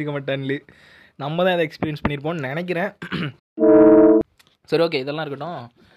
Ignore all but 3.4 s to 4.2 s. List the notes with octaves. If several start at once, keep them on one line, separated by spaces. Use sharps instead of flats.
A3 D#4 E4